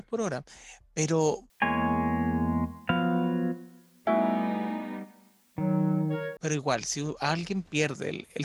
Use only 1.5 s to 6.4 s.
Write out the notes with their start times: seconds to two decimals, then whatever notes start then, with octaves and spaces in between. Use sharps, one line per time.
1.62 E2 G#3 A#3 C#5 G#5
2.89 F3 F#3 B3 F5
4.07 G3 A3 B3 D#4 E4 F#4 E5 G#5
5.58 D#3 F#3
6.10 A#4 C#5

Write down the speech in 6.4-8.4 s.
pero igual, si alguien pierde la